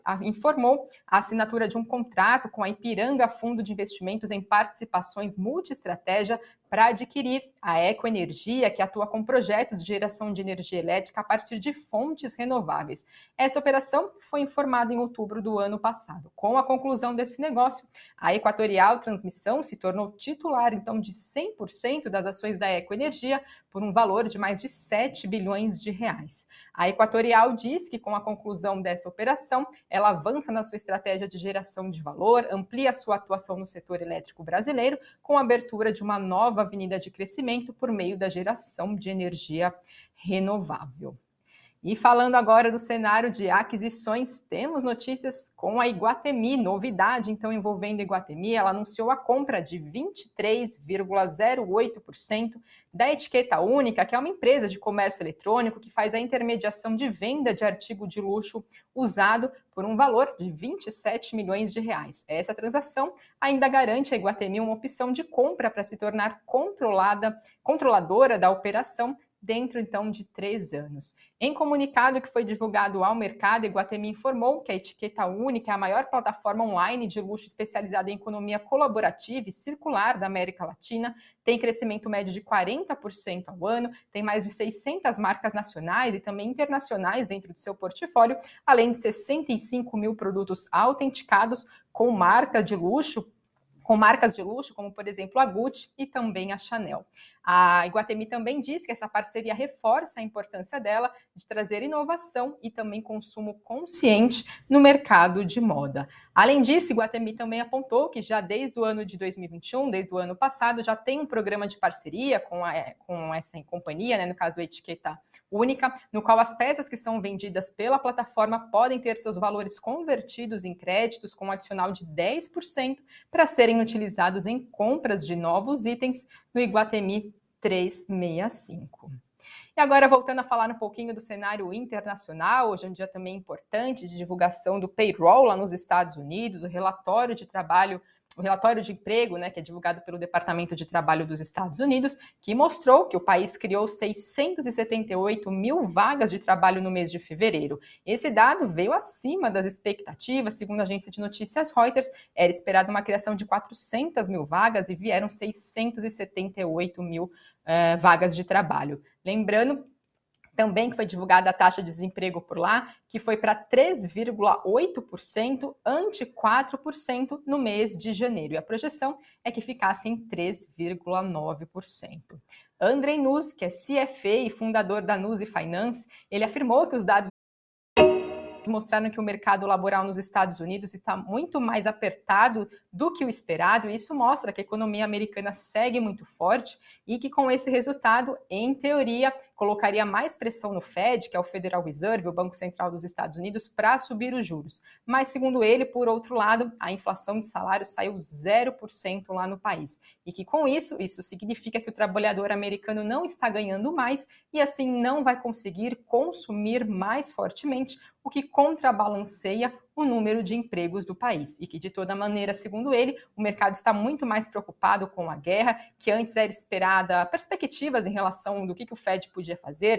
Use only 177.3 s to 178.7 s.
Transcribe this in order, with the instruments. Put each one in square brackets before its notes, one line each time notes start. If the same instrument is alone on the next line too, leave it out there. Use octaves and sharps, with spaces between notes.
[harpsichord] D#4 F#4 A#4